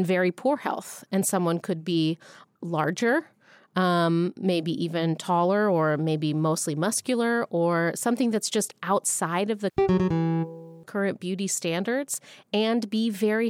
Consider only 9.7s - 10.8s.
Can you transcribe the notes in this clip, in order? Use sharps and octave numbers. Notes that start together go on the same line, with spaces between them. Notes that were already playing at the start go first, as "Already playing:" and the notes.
G4
F#3
F#3
E3